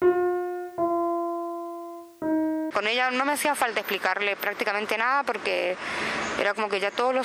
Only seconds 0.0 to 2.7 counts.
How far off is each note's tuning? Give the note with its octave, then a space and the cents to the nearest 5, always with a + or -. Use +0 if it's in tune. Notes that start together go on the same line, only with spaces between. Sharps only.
F4 +35
F4 -40
D#4 +20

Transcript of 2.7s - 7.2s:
con ella, no me hacía falta explicarle prácticamente nada porque era como que ya todo lo